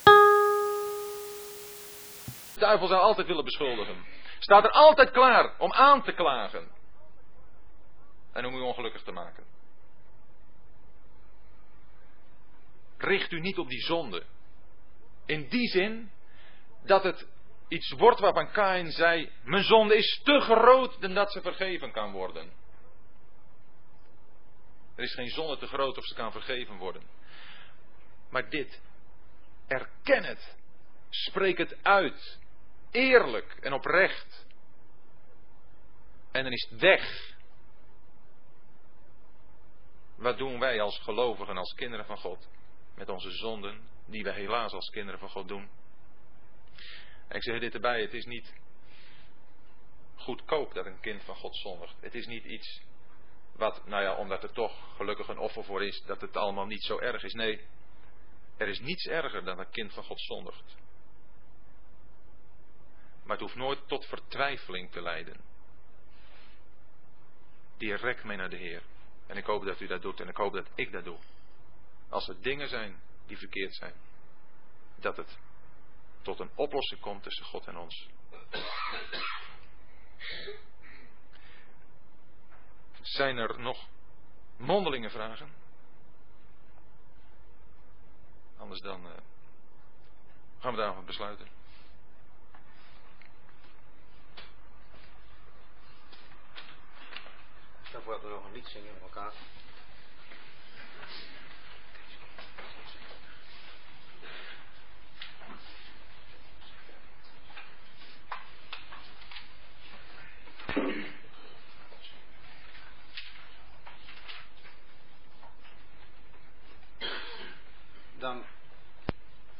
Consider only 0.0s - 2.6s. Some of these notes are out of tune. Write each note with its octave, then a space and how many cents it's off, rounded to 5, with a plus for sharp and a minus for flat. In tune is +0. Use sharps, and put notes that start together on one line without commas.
G#4 -10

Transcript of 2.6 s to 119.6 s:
duivel zou altijd willen beschuldigen. Staat er altijd klaar om aan te klagen. En om u ongelukkig te maken. Richt u niet op die zonde. In die zin dat het iets wordt waarvan Kain zei: Mijn zonde is te groot dan dat ze vergeven kan worden. Er is geen zonde te groot of ze kan vergeven worden. Maar dit, erken het. Spreek het uit. Eerlijk en oprecht. En dan is het weg. Wat doen wij als gelovigen, als kinderen van God? Met onze zonden, die we helaas als kinderen van God doen. En ik zeg dit erbij, het is niet goedkoop dat een kind van God zondigt. Het is niet iets wat, nou ja, omdat er toch gelukkig een offer voor is, dat het allemaal niet zo erg is. Nee, er is niets erger dan een kind van God zondigt. Maar het hoeft nooit tot vertwijfeling te leiden. Direct mee naar de Heer. En ik hoop dat u dat doet en ik hoop dat ik dat doe. Als er dingen zijn die verkeerd zijn, dat het tot een oplossing komt tussen God en ons. Zijn er nog mondelinge vragen? Anders dan uh, gaan we daarvan besluiten. Voor dat we nog een lied zingen met elkaar. Dan